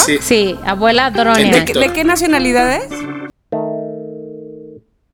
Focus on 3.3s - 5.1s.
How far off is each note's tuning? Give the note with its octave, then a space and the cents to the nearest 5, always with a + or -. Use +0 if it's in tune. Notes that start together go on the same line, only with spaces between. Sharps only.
D#3 +0 A3 +0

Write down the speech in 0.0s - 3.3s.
Sí. Sí, abuela Dronia. ¿De, de qué nacionalidad es?